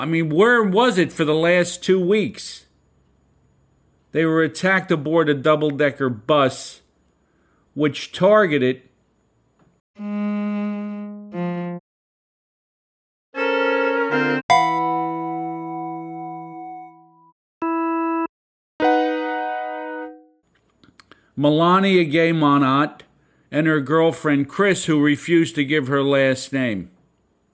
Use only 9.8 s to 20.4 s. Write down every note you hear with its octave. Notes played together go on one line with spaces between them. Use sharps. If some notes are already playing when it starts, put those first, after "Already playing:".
G#3
F3
C#4 A4 A#4 C5
D3 C4 F4 F5
E3 F5 F#5 B5
E4
D#4 B4 F#5